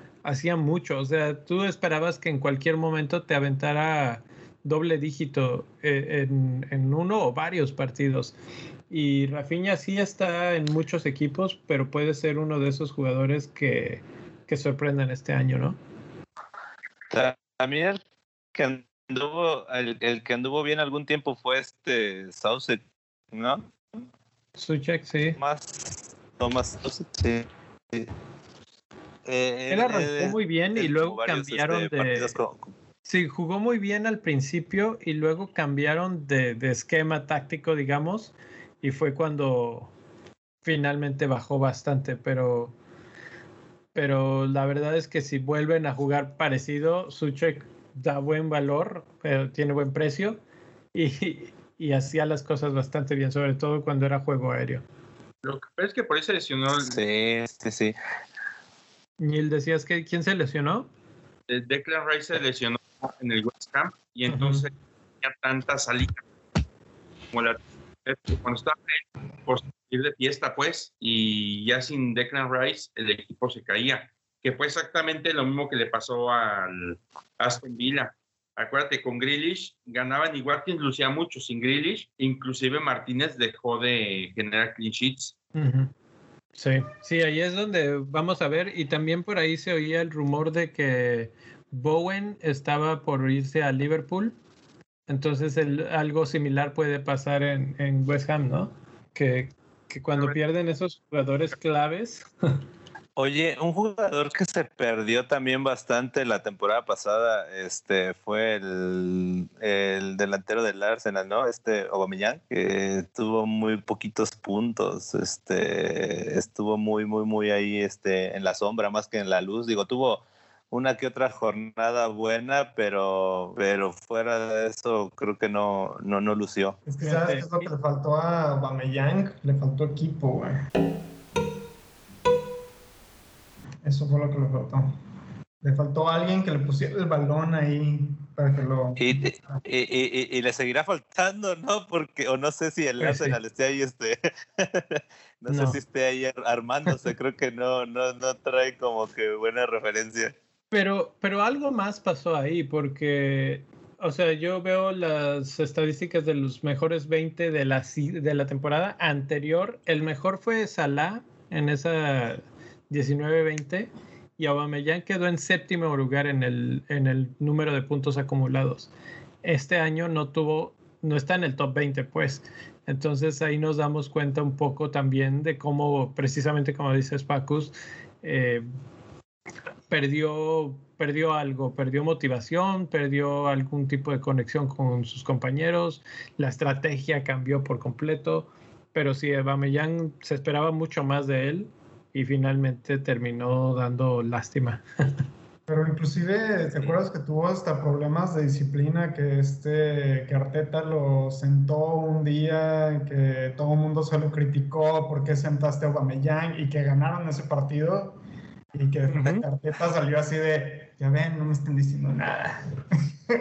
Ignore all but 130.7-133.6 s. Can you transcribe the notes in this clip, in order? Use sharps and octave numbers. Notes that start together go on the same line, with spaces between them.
A1
A#4
B4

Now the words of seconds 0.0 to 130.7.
hacía mucho. O sea, tú esperabas que en cualquier momento te aventara doble dígito eh, en, en uno o varios partidos. Y Rafinha sí está en muchos equipos, pero puede ser uno de esos jugadores que, que sorprendan este año, ¿no? También el que anduvo, el, el que anduvo bien algún tiempo fue este Sauce, ¿no? Suchek, sí. Más Thomas Sauce, sí. sí. Eh, él arrancó eh, muy bien y luego cambiaron este, de... Con... Sí, jugó muy bien al principio y luego cambiaron de, de esquema táctico, digamos, y fue cuando finalmente bajó bastante, pero pero la verdad es que si vuelven a jugar parecido, Suchek da buen valor, pero tiene buen precio y, y hacía las cosas bastante bien, sobre todo cuando era juego aéreo. Lo que pasa es que por ahí se lesionó. Sí, sí, sí. Neil, decías que quién se lesionó? El Declan Rice se lesionó en el West Ham y entonces uh -huh. tenía tanta salida como la cuando por ir de fiesta, pues, y ya sin Declan Rice, el equipo se caía, que fue exactamente lo mismo que le pasó al Aston Villa. Acuérdate, con Grealish ganaban y Watkins lucía mucho sin Grealish, inclusive Martínez dejó de generar clean sheets. Sí, sí, ahí es donde vamos a ver, y también por ahí se oía el rumor de que Bowen estaba por irse a Liverpool entonces el, algo similar puede pasar en, en West Ham, ¿no? Que, que cuando pierden esos jugadores claves, Oye, un jugador que se perdió también bastante la temporada pasada, este, fue el, el delantero del Arsenal, ¿no? Este Aubameyang, que tuvo muy poquitos puntos, este, estuvo muy, muy, muy ahí, este, en la sombra más que en la luz. Digo, tuvo una que otra jornada buena, pero, pero fuera de eso creo que no, no, no lució. Es que sabes qué es lo que le faltó a Aubameyang, le faltó equipo, güey.